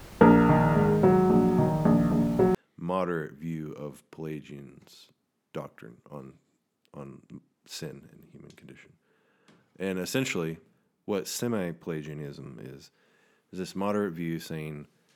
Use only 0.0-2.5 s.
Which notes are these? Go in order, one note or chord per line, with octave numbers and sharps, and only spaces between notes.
A#1 A#4
D#3
G#2
F#3
A#1
D#3
A#1
A#1
F#3